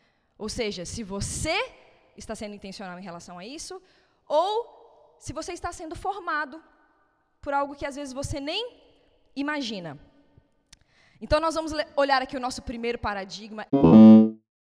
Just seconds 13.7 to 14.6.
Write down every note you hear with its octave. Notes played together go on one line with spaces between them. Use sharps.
C#3
E2
A2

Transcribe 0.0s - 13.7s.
Ou seja, se você está sendo intencional em relação a isso, ou se você está sendo formado por algo que às vezes você nem imagina. Então, nós vamos olhar aqui o nosso primeiro paradigma.